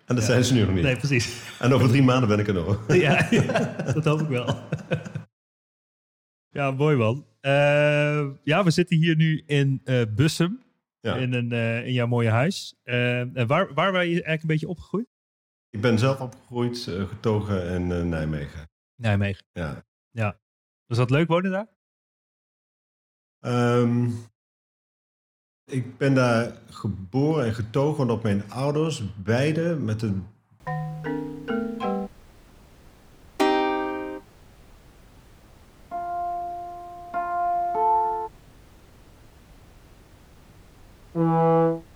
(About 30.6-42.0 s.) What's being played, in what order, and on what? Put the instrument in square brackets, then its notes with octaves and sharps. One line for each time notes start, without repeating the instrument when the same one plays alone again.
[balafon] D#3 F#5
C4 D4 A4 A#4
A3 B3 A4 A#4
G3 G4 B4 F#5 G5 C6
[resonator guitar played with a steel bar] C4 D#4 G4
[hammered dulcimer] F4
F4
A4
[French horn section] E3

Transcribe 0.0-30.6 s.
En dat ja. zijn ze nu nog niet. Nee, precies. En over drie maanden ben ik er nog. ja, ja, dat hoop ik wel. Ja, mooi man. Eh, ja, we zitten hier nu in eh Bussum, Ja. in, een, eh, in jouw mooie huis. En waar, waar ben je eigenlijk een beetje opgegroeid? Ik ben zelf opgegroeid, getogen in Nijmegen. Nijmegen. Ja. Was dat leuk wonen daar? Ehm, ik ben daar geboren en getogen omdat mijn ouders beide met een